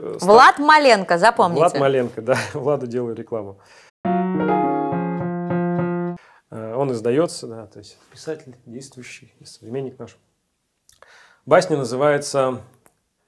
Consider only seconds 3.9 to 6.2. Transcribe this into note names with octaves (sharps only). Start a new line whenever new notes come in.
F#3 F4
D#3
A#4
F4 G#4
C#4
F3
F3
F3
F3